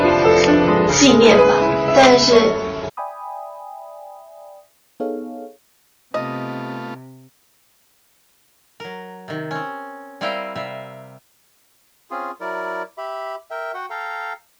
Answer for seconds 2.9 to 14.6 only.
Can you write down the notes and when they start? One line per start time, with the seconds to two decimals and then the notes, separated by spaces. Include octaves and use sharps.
2.97 D5 E5 G5 G#5 B5 D#6
5.00 B3 D#4 G#4 A4 C#5 F5
6.14 C3 A3 B3 F4 D#5
8.80 F#3 A#4
9.28 C3 D#3
9.51 C4 C#4
10.21 G3 C4 E4 A#4 F5 G5
10.56 C3 G3 E5 F5
12.11 C4 C#4 F4 G#4
12.40 F#3 E4 A#4 D5
12.98 G4 E5 B5
13.51 A#4 E5 G5
13.74 F#4 F#5 G5
13.90 A4 F5 G5 A#5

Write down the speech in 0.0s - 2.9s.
纪念吧。但是